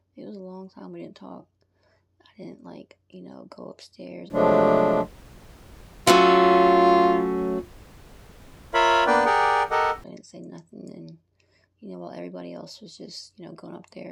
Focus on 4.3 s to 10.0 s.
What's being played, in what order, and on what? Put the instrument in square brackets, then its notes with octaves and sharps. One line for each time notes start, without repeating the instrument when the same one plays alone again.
[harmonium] C3 F3 F#3 G#3 A3 D4
[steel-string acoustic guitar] F#3 A3 C#4 [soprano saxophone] F4
[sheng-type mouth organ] F4 A#4 C#5 E5 F5 B5
A#3 B3 D4 B4 D5 G5
G4 G#4 A#4 D5 F#5 G5
G4 A4 A#4 D#5 F#5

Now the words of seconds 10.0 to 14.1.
I didn't say nothing. And, you know, while everybody else was just, you know, going up there.